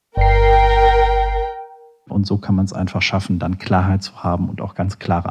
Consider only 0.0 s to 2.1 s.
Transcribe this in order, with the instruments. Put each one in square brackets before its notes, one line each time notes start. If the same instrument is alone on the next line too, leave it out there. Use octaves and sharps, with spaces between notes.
[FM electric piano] G1 C7 [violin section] A#4 G5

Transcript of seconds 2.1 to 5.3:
Und so kann man es einfach schaffen, dann Klarheit zu haben und auch ganz klare